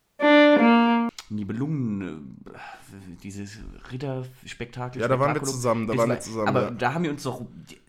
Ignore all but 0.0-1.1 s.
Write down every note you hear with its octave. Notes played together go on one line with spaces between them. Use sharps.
D4
A#3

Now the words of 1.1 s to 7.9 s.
Nibelungen, äh, dieses Ritterspektakel. Ja, da waren wir zusammen, da waren wir zusammen, Aber ja. da haben wir uns doch